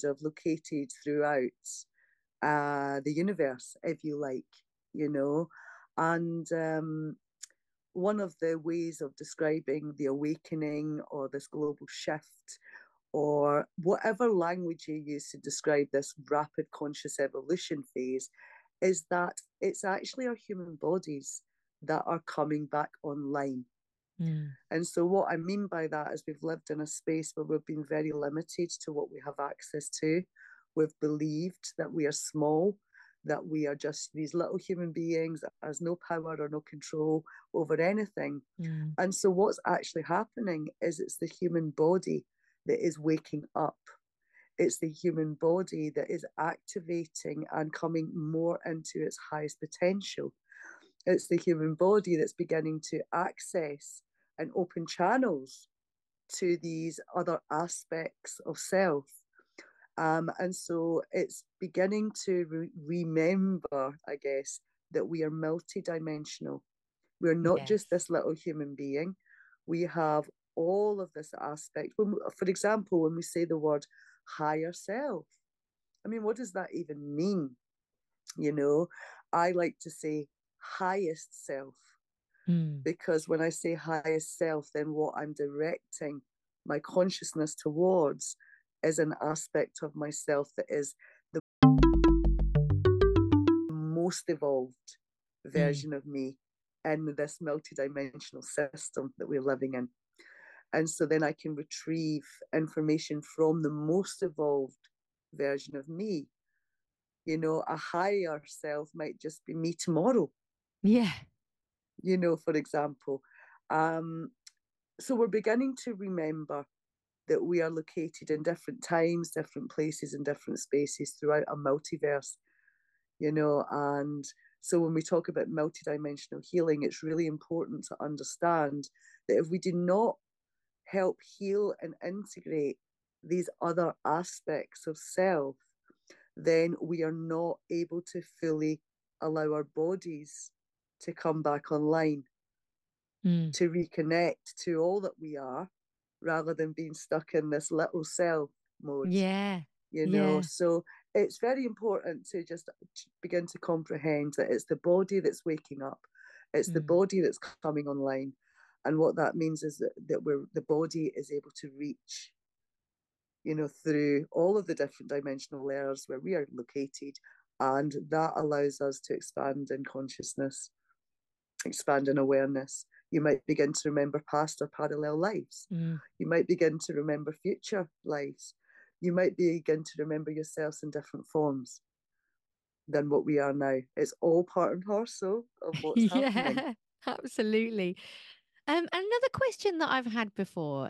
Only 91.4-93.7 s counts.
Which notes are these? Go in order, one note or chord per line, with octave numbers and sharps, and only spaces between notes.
D3 C4
G1 E4
G1
G1 E4
G1
G1
D3
G2
G2 F#4
A1 G4
G2 E4
G2 D4
E4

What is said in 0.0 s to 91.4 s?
of located throughout uh, the universe, if you like, you know. And um, one of the ways of describing the awakening or this global shift or whatever language you use to describe this rapid conscious evolution phase is that it's actually our human bodies that are coming back online Mm. And so, what I mean by that is we've lived in a space where we've been very limited to what we have access to. We've believed that we are small, that we are just these little human beings that has no power or no control over anything. Mm. And so, what's actually happening is it's the human body that is waking up. It's the human body that is activating and coming more into its highest potential. It's the human body that's beginning to access and open channels to these other aspects of self. Um, and so it's beginning to re- remember, I guess, that we are multidimensional. We're not yes. just this little human being. We have all of this aspect. When, for example, when we say the word higher self, I mean, what does that even mean? You know, I like to say highest self mm. because when I say highest self, then what I'm directing my consciousness towards is an aspect of myself that is the